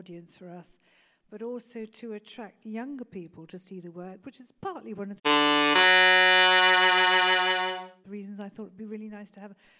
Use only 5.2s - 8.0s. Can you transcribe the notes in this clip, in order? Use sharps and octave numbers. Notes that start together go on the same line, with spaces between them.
D3
F#3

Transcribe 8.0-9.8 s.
the reasons I thought it would be really nice to have